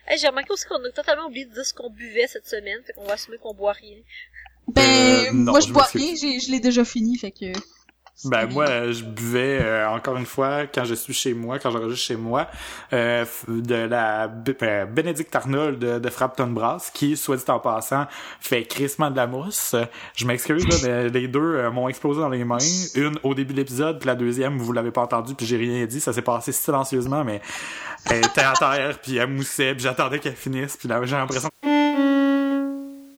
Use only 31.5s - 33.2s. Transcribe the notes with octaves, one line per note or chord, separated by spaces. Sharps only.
D4
C#4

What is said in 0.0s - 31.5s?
Hey, j'ai remarqué aussi qu'on a totalement oublié de dire ce qu'on buvait cette semaine, fait qu'on va assumer qu'on boit rien. Ben, Euh, non, moi, je je bois rien, j'ai- je l'ai déjà fini, fait que... Ben moi, je buvais euh, encore une fois quand je suis chez moi, quand j'enregistre chez moi, euh, de la euh, Benedict Arnold de, de Frampton Brass, qui, soit dit en passant, fait crissement de la mousse. Je m'excuse, là, mais les deux euh, m'ont explosé dans les mains. Une au début de l'épisode, puis la deuxième, vous l'avez pas entendu, puis j'ai rien dit. Ça s'est passé silencieusement, mais elle était à terre, puis elle moussait, puis j'attendais qu'elle finisse, puis là, j'ai l'impression